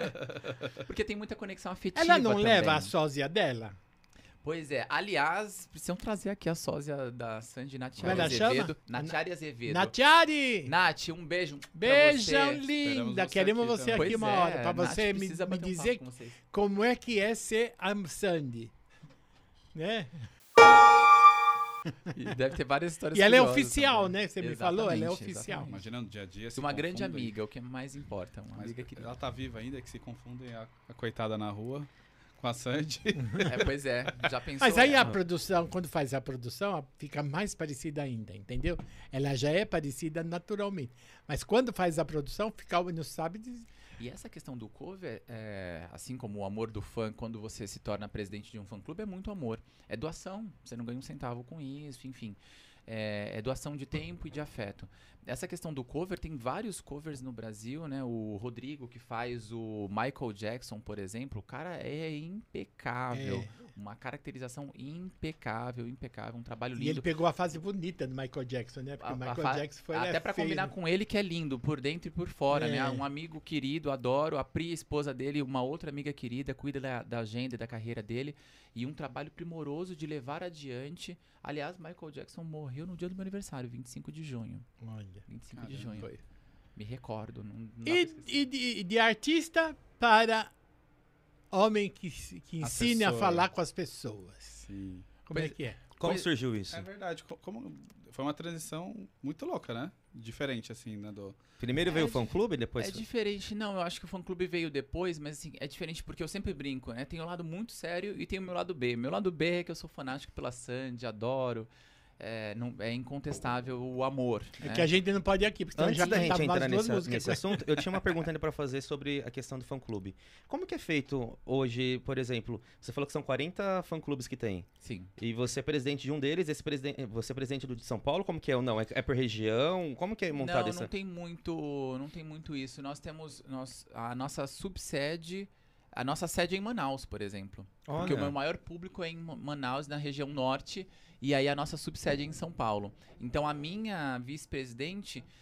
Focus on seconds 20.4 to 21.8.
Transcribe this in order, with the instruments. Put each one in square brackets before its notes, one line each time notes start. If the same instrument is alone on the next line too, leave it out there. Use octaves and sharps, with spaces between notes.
[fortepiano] A#4 G#5 [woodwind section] D6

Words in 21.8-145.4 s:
E deve ter várias histórias E ela é oficial, também. né? Você me falou, ela é Exatamente, oficial. exatamente. Imagina no dia a dia. se Uma grande amiga, o que mais importa. Uma Mas amiga querida. ela tá viva ainda, que se confundem a, a coitada na rua Sandy. É, pois é, já pensou. Mas aí é. a produção, quando faz a produção, fica mais parecida ainda, entendeu? Ela já é parecida naturalmente. Mas quando faz a produção, fica não sabe dizer. E essa questão do cover, é, assim como o amor do fã quando você se torna presidente de um fã-clube, é muito amor. É doação, você não ganha um centavo com isso, enfim. É, é doação de tempo e de afeto. Essa questão do cover, tem vários covers no Brasil, né? O Rodrigo, que faz o Michael Jackson, por exemplo, o cara é impecável. É. Uma caracterização impecável, impecável, um trabalho E lindo. ele pegou a fase bonita do Michael Jackson, né? Porque A- o Michael Jackson foi Até é pra feio, combinar né? com ele, que é lindo, por dentro e por fora, É. né? Um amigo querido, adoro. A Pri, esposa dele, uma outra amiga querida, cuida da, da agenda e da carreira dele. E um trabalho primoroso de levar adiante. Aliás, Michael Jackson morreu no dia do meu aniversário, 25 de junho. Olha. 25 de Caramba. junho. Foi. Me recordo. Não, não E, e de, de artista para homem que, que ensine a Assessor. falar com as pessoas. Sim. Como é Pois- que é? Como Pois- surgiu isso? É verdade. co- Como, foi uma transição muito louca, né? Diferente, assim, né? Do, Primeiro veio É o fã-clube, depois... É diferente, não, eu acho que o fã clube veio depois, mas assim, é diferente porque eu sempre brinco, né? Tem o lado muito sério e tem o meu lado B. Meu lado B é que eu sou fanático pela Sandy, adoro. É, não, é incontestável o amor. É né? que a gente não pode ir aqui, porque Antes já da gente entrar nesse, nesse assunto, eu tinha uma pergunta ainda pra fazer sobre a questão do fã-clube. Como que é feito hoje, por exemplo, você falou que são 40 fã-clubes que tem, Sim. e você é presidente de um deles, esse presidente, você é presidente do de São Paulo, como que é ou não? É, é por região? Como que é montado não, essa... não tem muito, não tem muito isso. Nós temos nós, a nossa subsede, a nossa sede é em Manaus, por exemplo. Porque o Olha. meu maior público é em Ma- Manaus, na região norte, e aí a nossa subsede é em São Paulo. Então a minha vice-presidente